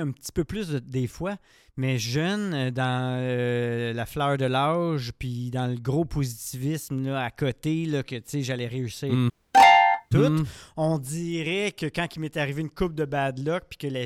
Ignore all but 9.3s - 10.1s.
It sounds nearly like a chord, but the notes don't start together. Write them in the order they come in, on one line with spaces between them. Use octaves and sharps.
G5 A5 A#5 F5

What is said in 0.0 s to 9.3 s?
un petit peu plus de- des fois, mais jeune, euh, dans euh, la fleur de l'âge, puis dans le gros positivisme là, à côté, là, que tu sais, j'allais réussir Mhm.